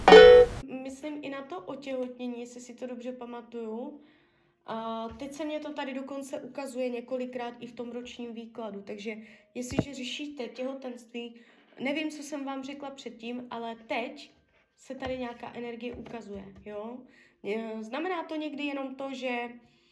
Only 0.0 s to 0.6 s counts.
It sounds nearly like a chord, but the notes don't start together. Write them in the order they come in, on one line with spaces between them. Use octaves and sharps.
F#3 A4 B4